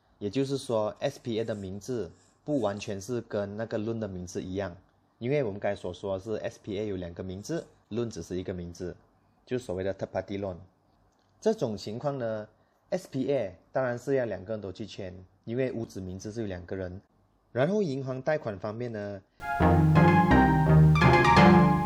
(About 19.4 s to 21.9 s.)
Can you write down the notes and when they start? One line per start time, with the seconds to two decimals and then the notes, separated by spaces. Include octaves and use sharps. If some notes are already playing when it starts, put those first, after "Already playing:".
Already playing: F5 G#5
19.60 F2 D#3
19.95 G2 D3 F3 G#5 C6
20.08 G#5 C6
20.30 C2 C3 D#3 G5 A#5
20.66 D#2 D#3
20.95 D6
21.01 D2 C3 F3 G#5 C6
21.13 G#5 C6
21.25 A#5 D6
21.36 G2 D3 F3 G#5 C6